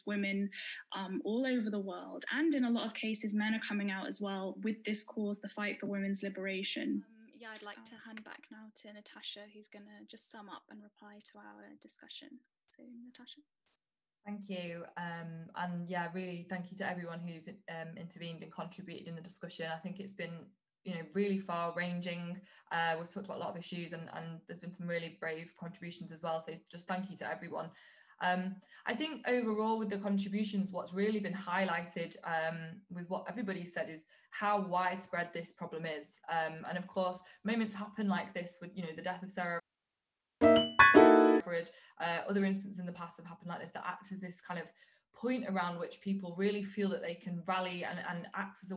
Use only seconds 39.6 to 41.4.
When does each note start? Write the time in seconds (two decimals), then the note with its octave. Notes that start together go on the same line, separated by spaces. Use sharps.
40.41 A#3 D#4 E5
40.56 F#7
40.79 C#6 F#6 G#6 A6 B6 D#7
40.94 A#3 D#4 E4 F#4 A4